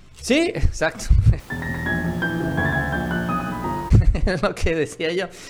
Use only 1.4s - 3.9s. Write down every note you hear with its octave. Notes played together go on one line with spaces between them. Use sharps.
E1 A6
A#6
E1
A#6
A#1 G#6
A#1
E3 G6
F#1
D2 G#6
A6
D2 G#6
A#1 G6
A#1 F#6
B1 D#6
D#6
B1
B5
G1 A#5